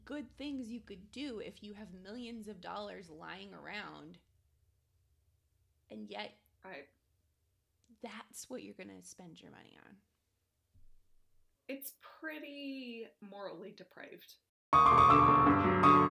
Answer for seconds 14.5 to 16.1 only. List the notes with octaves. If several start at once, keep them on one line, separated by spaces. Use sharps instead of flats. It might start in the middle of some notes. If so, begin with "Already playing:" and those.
D#2 C#6 D#6
C6 D6
E1
C#6 D#6
D3 D6 E6
E1
G2
F#3
D3 C#6 D#6